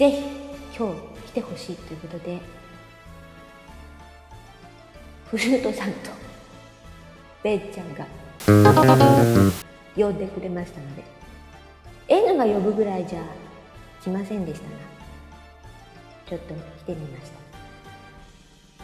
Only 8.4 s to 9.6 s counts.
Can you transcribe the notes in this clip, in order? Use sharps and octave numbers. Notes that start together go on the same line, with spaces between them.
G#2
C3 G#4 C5
C4 D#4
C3
C4 D#4
A#2 C#4
A#2
G2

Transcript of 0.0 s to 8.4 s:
ぜひ、今日来、てほしいということでフルートさんとベイちゃんが